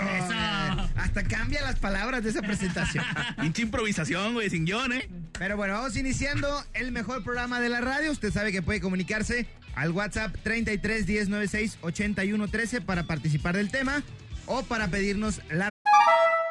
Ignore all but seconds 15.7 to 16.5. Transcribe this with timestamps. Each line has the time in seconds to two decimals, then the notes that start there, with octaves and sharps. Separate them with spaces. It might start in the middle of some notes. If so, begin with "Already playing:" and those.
15.86 G#5
15.93 D6
16.00 A#5
16.07 E5